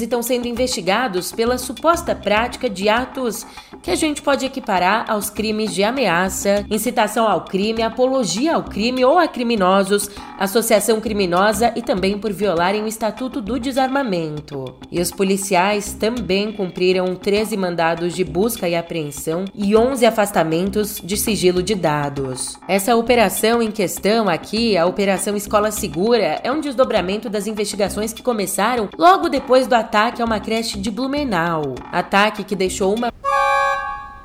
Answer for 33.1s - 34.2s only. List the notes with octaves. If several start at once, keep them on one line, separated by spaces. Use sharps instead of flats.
C#5 G5 G#5 D6